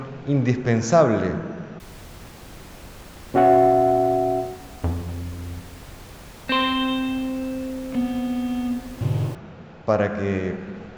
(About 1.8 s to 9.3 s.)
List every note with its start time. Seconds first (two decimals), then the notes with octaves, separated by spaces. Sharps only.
3.34 B2 C#4 F#4 E5 F#5
4.84 F2
6.49 C4 C5
7.95 B3
9.01 G#2 B2 D3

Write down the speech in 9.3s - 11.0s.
para que